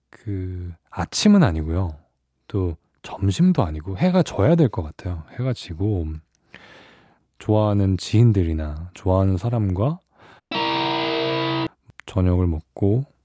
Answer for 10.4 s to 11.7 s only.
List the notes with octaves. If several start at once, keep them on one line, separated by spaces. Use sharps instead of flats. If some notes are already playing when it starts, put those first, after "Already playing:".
E4 A#4